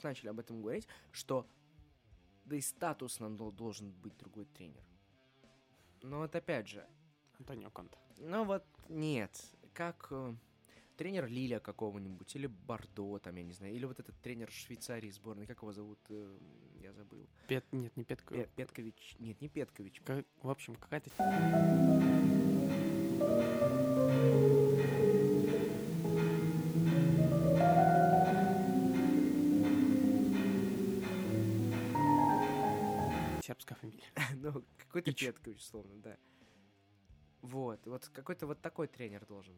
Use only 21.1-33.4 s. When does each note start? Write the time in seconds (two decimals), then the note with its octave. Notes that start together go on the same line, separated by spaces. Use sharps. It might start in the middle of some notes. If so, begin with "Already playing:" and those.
21.19 G3 F#5
21.36 E3
21.53 G3 E5
21.71 C4
21.88 G2 D#5
22.06 D#3
22.24 G2
22.40 G2
22.57 C#4
22.76 E4
22.93 B2
23.09 B2
23.21 D5
23.27 A#3 D#5
23.44 A#3
23.61 C3 D5
23.79 C3
23.96 C#3 C5
24.14 C#3 A#4
24.31 G#3 G#4
24.43 G#4
24.48 C#3 A4
24.66 F#3
24.83 B3
24.94 G#4
25.00 G2 A4
25.18 D3
25.35 A3
25.53 A3
25.69 A3
25.87 E3
26.04 G#3 G#4
26.22 D#3
26.39 D#3
26.56 B3
26.74 E3
26.91 C#3
27.09 D#2
27.18 D#5
27.27 E3 D5
27.43 B2 C#5
27.60 F#3 F5
27.72 F5
27.78 F#3 F#5
27.95 F#3 F5
28.13 B2 F#5
28.30 G3
28.48 B2
28.64 C4
28.82 F3
28.99 D4
29.17 A3
29.34 D4
29.52 G#2
29.69 C4
29.87 G#2
30.04 G#2
30.21 G3
30.38 G3
30.55 B2
30.73 G3
30.90 B3
31.07 F#3
31.24 A2
31.43 A2
31.59 B3
31.76 B3
31.94 D3 A#5
32.06 A5
32.12 B3
32.18 G#5
32.29 G#3 G5
32.46 C#4
32.63 G#2 G#5
32.80 G#2
32.99 D#2 G#5
33.16 F3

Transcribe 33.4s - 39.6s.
сербская фамилия. ну, какой-то Ич. Петкович, словно, да. Вот, вот какой-то вот такой тренер должен